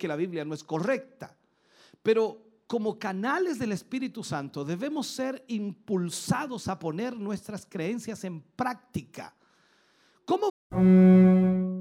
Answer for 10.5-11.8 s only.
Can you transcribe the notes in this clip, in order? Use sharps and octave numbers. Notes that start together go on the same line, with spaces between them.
F#3